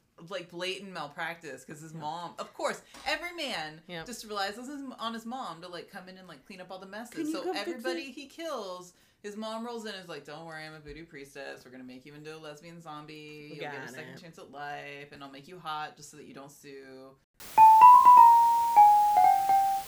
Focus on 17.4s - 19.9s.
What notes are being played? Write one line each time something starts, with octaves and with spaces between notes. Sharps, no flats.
A5
B5
C6
B5
A#5
G#5
F#5
G5
G5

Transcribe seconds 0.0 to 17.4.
like blatant malpractice because his mom. Of course, every man Yeah. just relies on his, on his mom to like come in and like clean up all the messes. So everybody he kills. His mom rolls in and is like, Don't worry, I'm a voodoo priestess. We're gonna make you into a lesbian zombie. You'll get a second it. chance at life, and I'll make you hot just so that you don't sue.